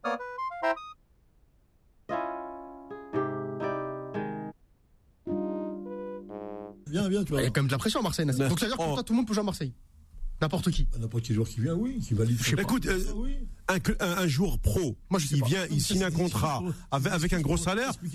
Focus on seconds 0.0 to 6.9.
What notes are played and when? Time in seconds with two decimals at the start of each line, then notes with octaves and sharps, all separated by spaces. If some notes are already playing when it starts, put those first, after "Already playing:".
0.04 A#3 B3 C#5 D5 D#6 F6
0.19 B4
0.38 C6
0.51 F5
0.63 E4 C5 E5 G5 A#5 C6
0.77 D#6
2.09 C#4 E4 F4 D#5
2.90 G#4
3.13 G#2 C3 G4
3.60 D#4 E4 G4 D5
4.14 D#3 G#3
5.27 G3 D4 D#4 F4
5.86 B4
6.30 G#2